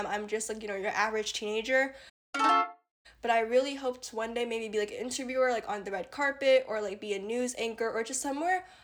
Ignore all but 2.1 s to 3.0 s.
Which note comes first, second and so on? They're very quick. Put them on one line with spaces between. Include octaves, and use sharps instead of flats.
C#4 A4 D#4 F4